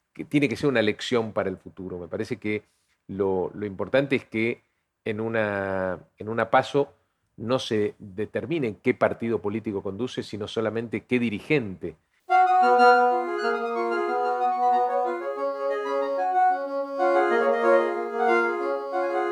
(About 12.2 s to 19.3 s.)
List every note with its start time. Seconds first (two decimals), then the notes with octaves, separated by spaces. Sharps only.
12.30 F#4 F5
12.46 F#4 D#6
12.62 B3 F6
12.78 B3 F6
12.94 B3
13.11 F4
13.27 G#4
13.38 F#6
13.43 A#3 F6
13.54 D#6
13.59 A#3
13.64 D#6
13.75 F4 C#6
13.91 G#4 F6
14.08 B3 F6
14.24 F#4 F6
14.40 F#4 D#6
14.51 C#6
14.56 B3
14.62 B5
14.72 B3 A#5
14.88 B3 C#5
15.04 F4 B4
15.20 G#4 C#5
15.36 C#4 C#5
15.53 G#4
15.59 C#5
15.69 G#4 D#5
15.85 C#4 B5
16.01 C#4 A#5
16.17 F#4 G#5
16.34 F#4 F#5
16.50 C#4
16.66 C#4
16.82 C#4
16.99 F4 F#5
17.14 G#4 F#5
17.30 A#3 D#5
17.41 C#5
17.47 A#3
17.52 D#5
17.62 F4 C#5
17.72 D#5
17.79 G#4
17.95 A#3
18.12 A#3
18.18 F#5
18.27 F4 F5
18.43 G#4
18.59 C#4
18.76 C#4
18.92 F4 F#5
19.03 G#5
19.09 G#4 F#5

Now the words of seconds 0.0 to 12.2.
que tiene que ser una lección para el futuro. Me parece que lo, importante es que en una, en una paso no se determine qué partido político conduce, sino solamente qué dirigente